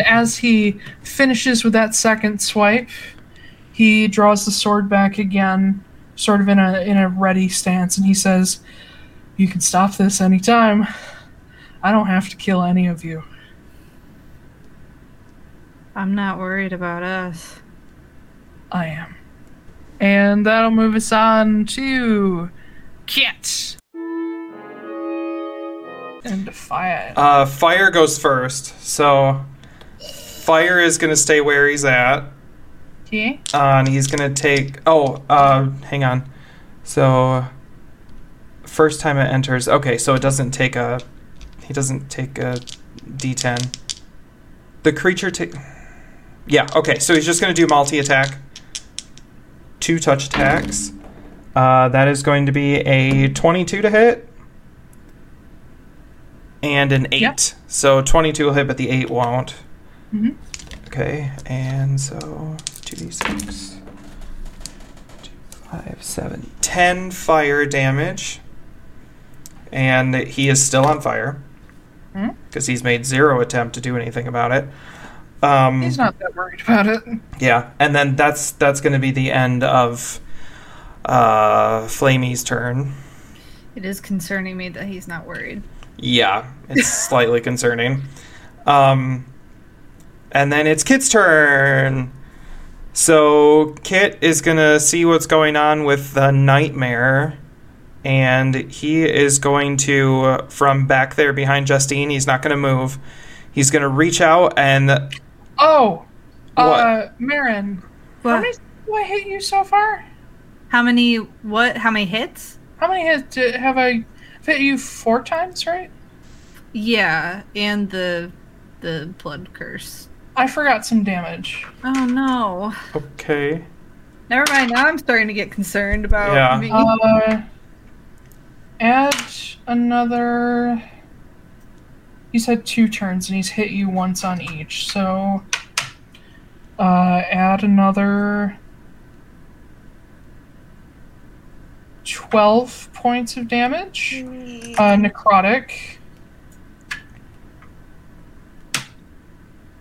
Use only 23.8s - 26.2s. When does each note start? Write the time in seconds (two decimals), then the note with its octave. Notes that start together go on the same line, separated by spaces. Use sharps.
23.95 E4 A4
24.49 F#1 F2 G#3
24.83 E4 G#4 C#5 D#5
25.82 C2 F2 F3 C4 B4 D#5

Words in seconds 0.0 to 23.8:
as he finishes with that second swipe, he draws the sword back again, sort of in a in a ready stance, and he says, "You can stop this anytime. I don't have to kill any of you." I'm not worried about us. I am. And that'll move us on to Kit